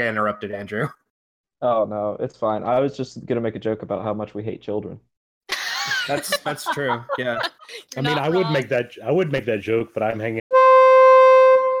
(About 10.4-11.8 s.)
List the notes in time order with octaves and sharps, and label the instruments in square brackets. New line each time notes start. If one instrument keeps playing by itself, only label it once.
[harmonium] C5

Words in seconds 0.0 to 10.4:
I interrupted Andrew. Oh no, it's fine. I was just gonna make a joke about how much we hate children. That's that's true. Yeah. I You're mean, not I would make that I would make that joke, but I'm hanging